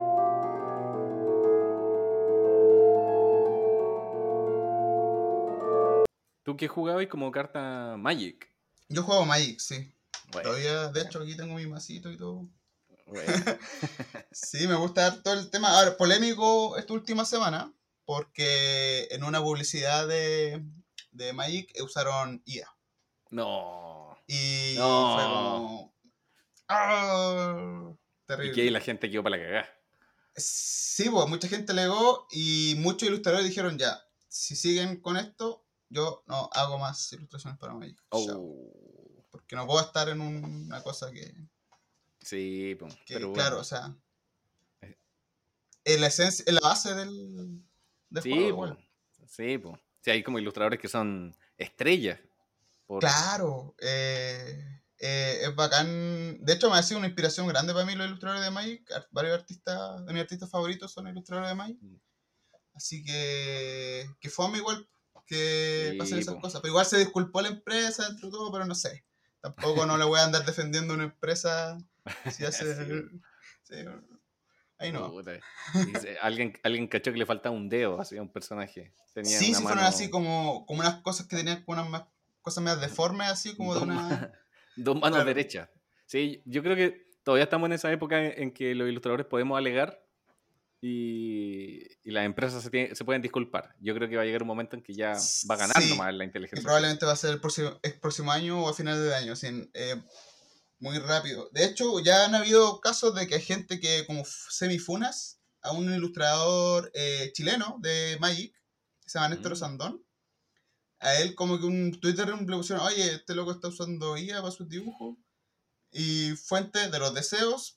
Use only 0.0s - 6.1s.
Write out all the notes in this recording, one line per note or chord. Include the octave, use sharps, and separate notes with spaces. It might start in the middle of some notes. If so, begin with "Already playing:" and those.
Already playing: B2 A3 F4
F#3
G4
B2
F#3 G#4
B2 G4
G#4
B2
A2
A2
F#3
A2 G#4
A3
F#3
A2
F#3
A2
A3 C5
A2
F5
A2
A3 A5
F#3 G#5
A5
A#2 G#5
A3 G5
A3
F#3
A3
A#2
A#2
A3 F5
A#2
A#2
F#3
A#2
F#3
A3 D#5
A#2 D5
C#5
A3 B4